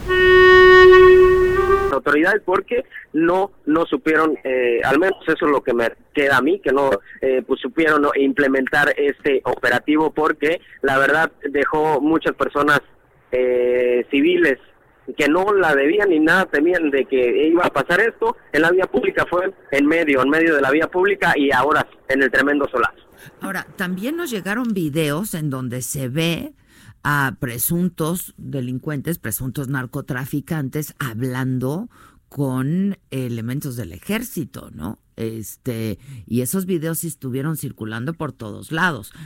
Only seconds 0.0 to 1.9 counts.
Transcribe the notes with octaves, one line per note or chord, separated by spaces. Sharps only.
F#4
F#4
G4
G4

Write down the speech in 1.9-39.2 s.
autoridades porque no no supieron eh, al menos eso es lo que me queda a mí que no eh, pues supieron implementar este operativo porque la verdad dejó muchas personas eh, civiles que no la debían ni nada temían de que iba a pasar esto en la vía pública. Fue en medio en medio de la vía pública y ahora en el tremendo solazo. Ahora también nos llegaron videos en donde se ve a presuntos delincuentes, presuntos narcotraficantes, hablando con elementos del ejército, ¿no? Este, y esos videos estuvieron circulando por todos lados.